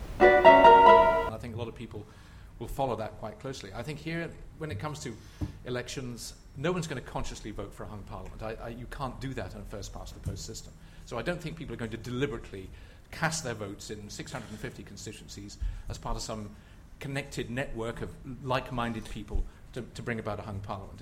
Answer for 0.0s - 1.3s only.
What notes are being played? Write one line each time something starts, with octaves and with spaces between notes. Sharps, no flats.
D4 F#4 B4 D5
C#4 D4 E5 A#5
A#4 A#5
A#4 E5 B5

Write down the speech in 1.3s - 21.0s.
I think a lot of people will follow that quite closely. I think here, when it comes to elections, no one's going to consciously vote for a hung parliament. I, I, you can't do that in a first past the post system. So I don't think people are going to deliberately cast their votes in 650 constituencies as part of some connected network of like-minded people to, to bring about a hung parliament.